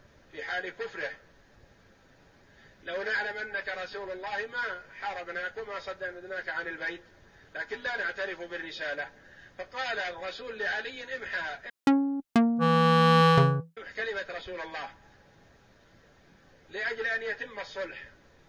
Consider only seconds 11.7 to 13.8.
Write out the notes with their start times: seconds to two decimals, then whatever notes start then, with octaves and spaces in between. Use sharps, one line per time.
11.87 C#4
12.36 A#3
12.60 E3
13.37 C#3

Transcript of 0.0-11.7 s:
في حال كفره لو نعلم أنك رسول الله ما حاربناك وما صددناك عن البيت لكن لا نعترف بالرسالة. فقال الرسول لعلي امحها